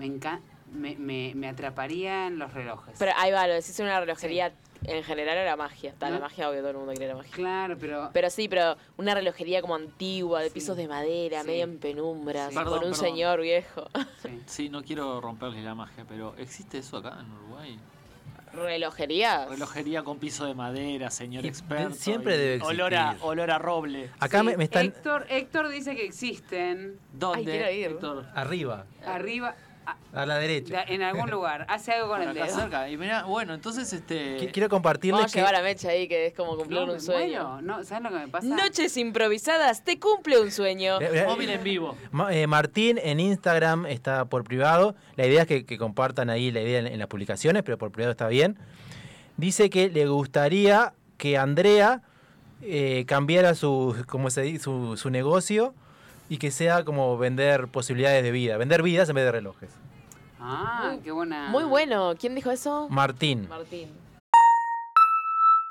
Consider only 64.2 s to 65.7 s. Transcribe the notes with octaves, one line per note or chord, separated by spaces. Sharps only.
A#5
E6